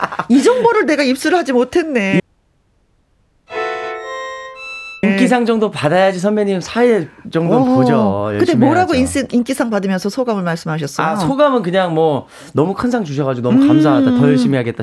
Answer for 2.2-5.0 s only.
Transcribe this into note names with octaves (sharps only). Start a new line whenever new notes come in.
F4 F#4 A4 B4 E5
C5 A#6
E6